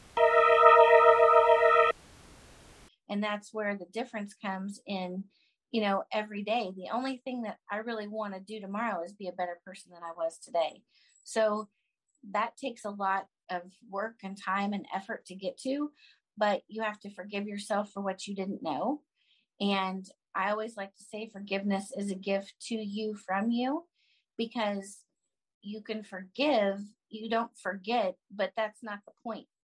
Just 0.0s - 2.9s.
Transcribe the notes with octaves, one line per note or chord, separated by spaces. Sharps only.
A#4 D#5 E5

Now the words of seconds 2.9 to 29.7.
And that's where the difference comes in, you know, every day. The only thing that I really want to do tomorrow is be a better person than I was today. So that takes a lot of work and time and effort to get to, but you have to forgive yourself for what you didn't know. And I always like to say forgiveness is a gift to you from you because you can forgive, you don't forget, but that's not the point.